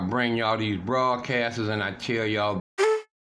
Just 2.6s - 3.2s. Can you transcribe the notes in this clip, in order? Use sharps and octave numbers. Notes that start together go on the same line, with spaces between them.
G4
A4